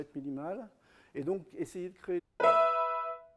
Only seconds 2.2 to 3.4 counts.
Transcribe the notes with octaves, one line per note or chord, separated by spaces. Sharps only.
B4 E5